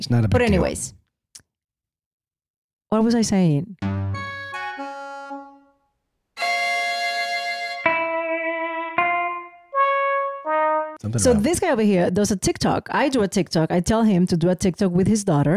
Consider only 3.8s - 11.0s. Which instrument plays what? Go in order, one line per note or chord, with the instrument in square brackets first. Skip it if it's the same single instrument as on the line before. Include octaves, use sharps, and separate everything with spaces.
[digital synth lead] G2
[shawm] C#5 [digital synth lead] C#7
[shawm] F#4 [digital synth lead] G#5
[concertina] C#4
[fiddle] C#5 F5
[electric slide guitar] E4
F4
[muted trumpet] C#5
D#4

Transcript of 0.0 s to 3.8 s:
It's not a but big deal. anyways. What was I saying?